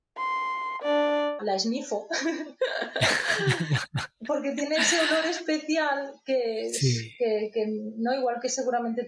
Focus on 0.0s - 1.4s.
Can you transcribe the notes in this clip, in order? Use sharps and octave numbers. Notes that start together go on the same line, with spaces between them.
C6
D4 D5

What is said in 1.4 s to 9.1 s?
la esnifo. Porque tiene ese olor especial que, Sí. que, que no igual que seguramente